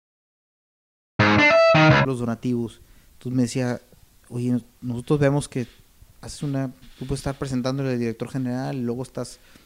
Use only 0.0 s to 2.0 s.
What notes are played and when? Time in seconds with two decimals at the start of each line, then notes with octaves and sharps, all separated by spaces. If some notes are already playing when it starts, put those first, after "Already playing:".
1.20 G#2
1.39 D4
1.50 E5
1.75 D#3
1.90 C#2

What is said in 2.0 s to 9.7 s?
los donativos, entonces me decía, oye, nosotros vemos que haces una, tú puedes estar presentándole al director general, y luego estás